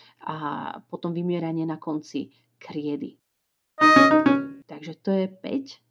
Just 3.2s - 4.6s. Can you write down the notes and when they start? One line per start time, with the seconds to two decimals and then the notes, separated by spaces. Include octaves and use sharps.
3.81 D#4 D#5
3.96 C#4
4.11 D#4
4.26 C#4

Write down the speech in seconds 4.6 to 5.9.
Takže to je 5.